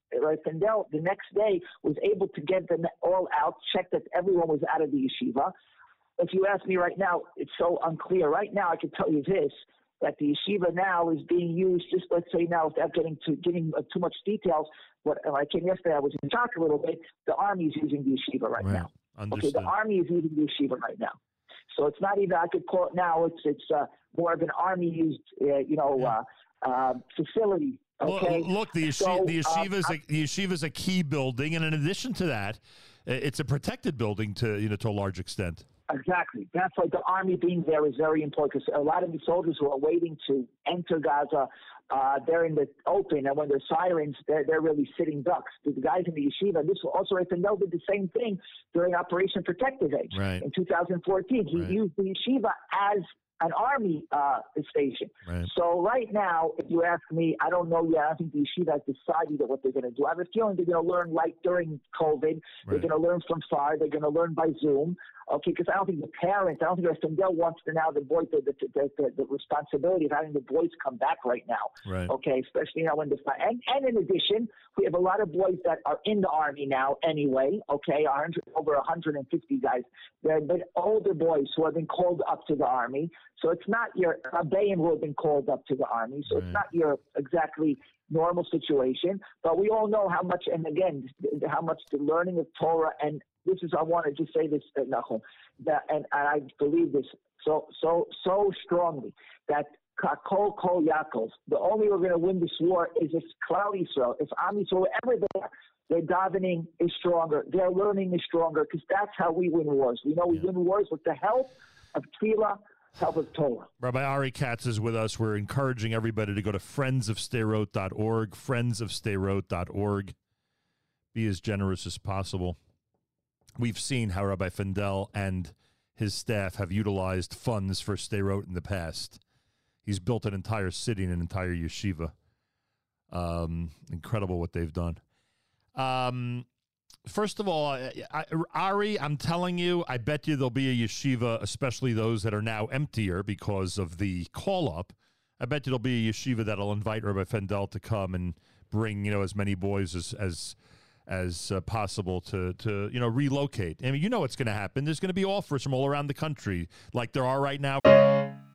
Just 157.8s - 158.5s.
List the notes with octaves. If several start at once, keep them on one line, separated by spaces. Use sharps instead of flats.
C#3 G#3 C#4 D#5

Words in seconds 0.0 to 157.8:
Right? Fendel, the next day, was able to get them all out, check that everyone was out of the yeshiva. If you ask me right now, it's so unclear. Right now, I can tell you this, that the yeshiva now is being used, just let's say now, without getting to giving uh, too much details, what when I came yesterday, I was in shock a little bit. The army is using the yeshiva right, Right. now. Okay, the army is using the yeshiva right now. So it's not even I could call it now. It's it's uh, more of an army used, uh, you know, Yeah. uh, uh, facility. Okay. Look, look, the, yeshi- So, the yeshiva is uh, a, the yeshiva is a key building, and in addition to that, it's a protected building to you know to a large extent. Exactly. That's why the army being there is very important because a lot of the soldiers who are waiting to enter Gaza, uh, they're in the open, and when there's sirens, they're, they're really sitting ducks. The guys in the yeshiva, this was also Fendel did the same thing during Operation Protective Edge Right. in 2014. He Right. used the yeshiva as an army uh, station. Right. So right now, if you ask me, I don't know yet. I think the yeshiva has decided what they're going to do. I have a feeling they're going to learn like during COVID. They're going to learn from far. They're going to learn by Zoom. Okay, because I don't think the parents, I don't think Fendel wants to now the boy the, the, the, the, the responsibility of having the boys come back right now. Right. Okay, especially now when the and and in addition, we have a lot of boys that are in the army now anyway. Okay, 100 over 150 guys. They're the older boys who have been called up to the army. So it's not your Abayim who have been called up to the army. So Right. it's not your exactly normal situation. But we all know how much, and again, how much the learning of Torah and this is I want to just say this, uh, Nachum, that and, and I believe this so so so strongly that Kakol Kol Yaakov, the only way we're going to win this war is if Klal Yisrael, if Am Yisrael, wherever they are, their davening is stronger, their learning is stronger, because that's how we win wars. We know we Yeah. win wars with the help of Tefillah, help of Torah. Rabbi Ari Katz is with us. We're encouraging everybody to go to friendsofsderot.org, friendsofsderot.org. Be as generous as possible. We've seen how Rabbi Fendel and his staff have utilized funds for Sderot in the past. He's built an entire city and an entire yeshiva. Um, incredible what they've done. Um, first of all, I, Ari, I'm telling you, I bet you there'll be a yeshiva, especially those that are now emptier because of the call up. I bet you there'll be a yeshiva that'll invite Rabbi Fendel to come and bring you know as many boys as as as uh, possible to to you know relocate. I mean, you know what's going to happen. There's going to be offers from all around the country, like there are right now